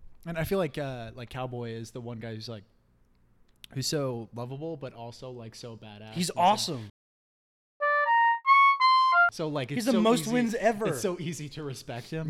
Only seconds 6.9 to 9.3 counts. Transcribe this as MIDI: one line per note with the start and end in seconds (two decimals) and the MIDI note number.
7.81 8.05 74
8.06 8.31 82
8.47 8.71 85
8.81 9.11 84
9.13 9.24 77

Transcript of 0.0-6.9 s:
and I feel like uh, like Cowboy is the one guy who's like, who's so lovable, but also like so badass. He's and so- awesome.